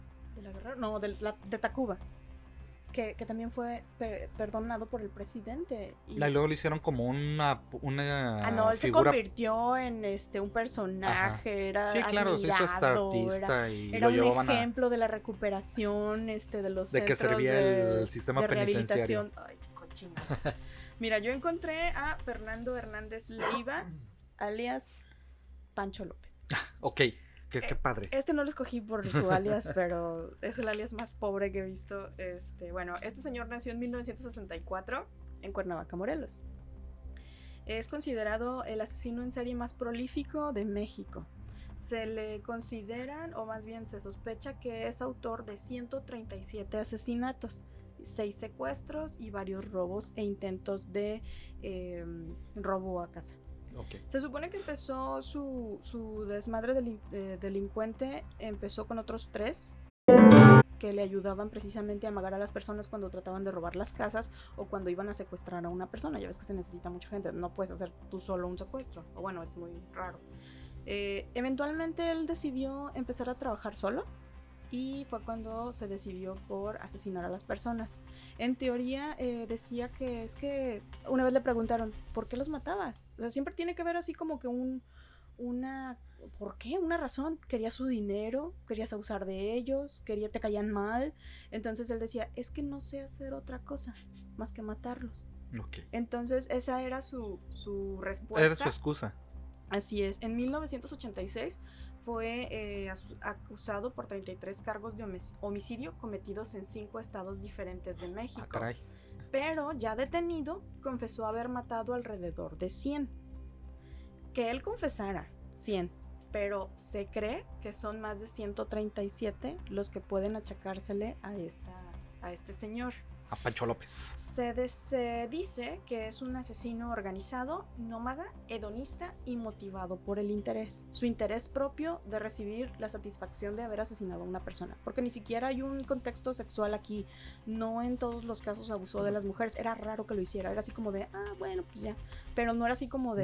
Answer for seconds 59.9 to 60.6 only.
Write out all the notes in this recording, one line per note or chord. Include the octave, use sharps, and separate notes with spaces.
B3
A3
D3
C3